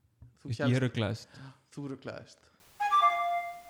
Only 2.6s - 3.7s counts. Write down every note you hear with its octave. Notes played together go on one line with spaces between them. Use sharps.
G#5
D6
F5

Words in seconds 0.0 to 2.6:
þú, ég rugglaðist þú rugglaðist